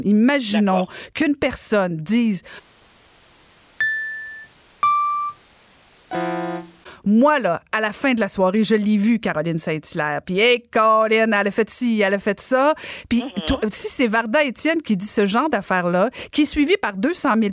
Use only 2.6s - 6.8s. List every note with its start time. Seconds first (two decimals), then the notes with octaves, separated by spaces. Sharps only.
3.80 A6
4.83 D6
6.11 F3 E4 F#5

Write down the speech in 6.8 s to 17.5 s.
moi, là, à la fin de la soirée, je l'ai vu, Caroline Saint-Hilaire, puis, hey, Caroline, elle a fait ci, elle a fait ça. Puis, si c'est Varda Étienne qui dit ce genre d'affaires-là, qui est suivi par 200 000